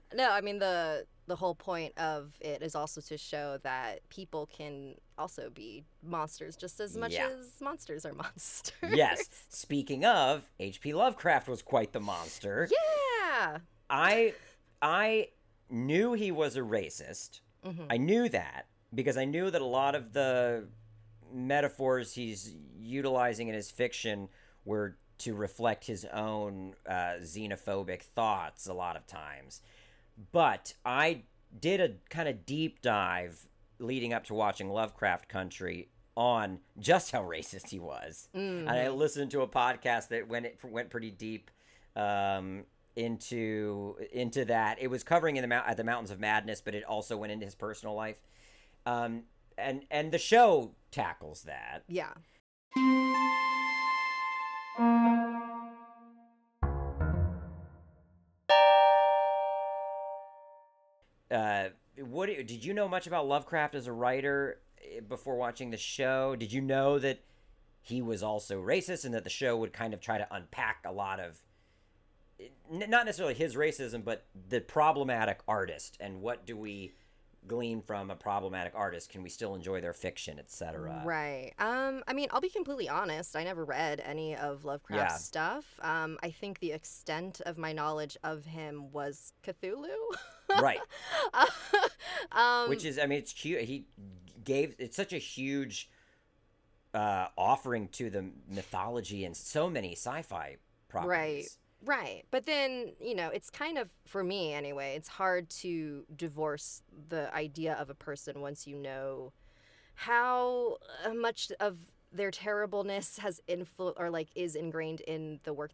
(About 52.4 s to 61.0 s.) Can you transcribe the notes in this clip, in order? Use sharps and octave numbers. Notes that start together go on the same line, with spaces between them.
C4 C6
A5
A#3
C#2
D#2
F2
D5 G5 A#5